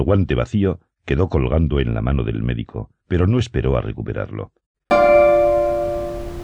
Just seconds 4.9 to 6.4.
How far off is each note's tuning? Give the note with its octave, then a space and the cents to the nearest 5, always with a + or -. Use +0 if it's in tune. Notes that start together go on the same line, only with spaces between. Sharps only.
F4 -10 D5 +0 F5 +10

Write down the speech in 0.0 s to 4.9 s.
guante vacío quedó colgando en la mano del médico, pero no esperó a recuperarlo.